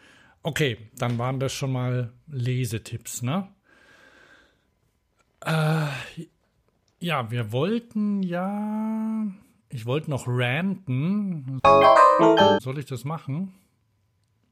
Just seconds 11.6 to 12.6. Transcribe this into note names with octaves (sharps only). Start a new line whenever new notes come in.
G1 C#4 E4 G#4 C#5 D#6
D#4 E4 C#5 G5 C6
D#4 B4 C5 D5 D#5
E3 A3 A#4
G#2 G3 D4 A4 G#5 G6